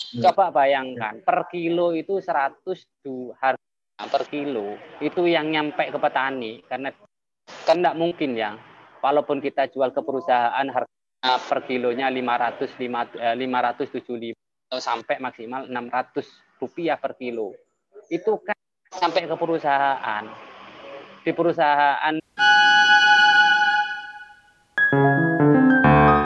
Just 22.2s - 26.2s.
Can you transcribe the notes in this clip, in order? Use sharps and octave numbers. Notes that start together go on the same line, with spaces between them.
G#5 F#6
G#6
C#3
F5
E3
D3
C4
G6
D2
D#6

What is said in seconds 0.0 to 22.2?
Coba bayangkan per kilo itu 100 du harga per kilo itu yang nyampe ke petani karena kan tidak mungkin ya. Walaupun kita jual ke perusahaan harga per kilonya 500 lima- eh, 575 atau sampai maksimal 600 rupiah per kilo. Itu kan sampai ke perusahaan. Di perusahaan